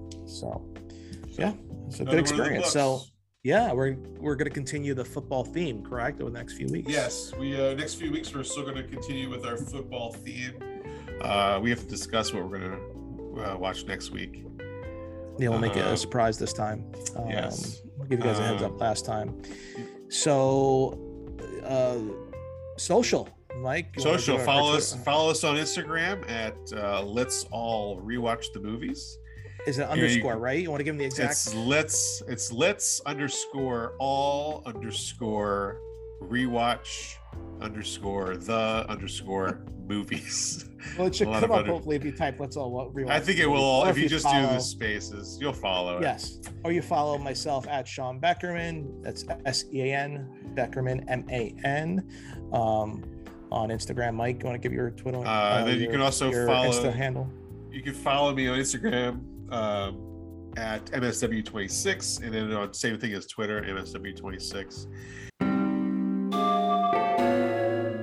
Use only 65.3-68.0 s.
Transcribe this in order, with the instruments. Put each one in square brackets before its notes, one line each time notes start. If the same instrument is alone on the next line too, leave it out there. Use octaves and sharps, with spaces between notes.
[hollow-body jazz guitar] G3 [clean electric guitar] C4 [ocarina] D#4
[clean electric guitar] D#4 G#4 [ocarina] F5 [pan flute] D6
[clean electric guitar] F#4 C5 C#5 [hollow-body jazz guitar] G4 A4
[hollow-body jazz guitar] A2 B3 [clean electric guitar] F4 F#4 [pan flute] C#5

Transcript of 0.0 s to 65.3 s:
so yeah it's a Another good one of the experience so yeah we're we're going to continue the football theme correct over the next few weeks Yes, we uh, next few weeks we're still going to continue with our football theme. Uh, we have to discuss what we're going to uh, watch next week. yeah we'll make it a surprise this time um, yes. we'll give you guys a heads Um, up last time so uh social mike Social, follow us. Follow us on Instagram at uh, Let's All Rewatch the Movies. Is it you- underscore right you want to give them the exact It's let's it's let's underscore all underscore rewatch underscore the underscore movies. well it should come up under- hopefully if you type let's all what rewatch. I think it will all Or if you just do the spaces, you'll follow it. yes or you follow myself at sean beckerman that's s-e-a-n beckerman m-a-n um on instagram mike you want to give your twitter Uh, then you can also follow Insta handle You can follow me on Instagram um, at MSW26, and then on same thing as Twitter, MSW26.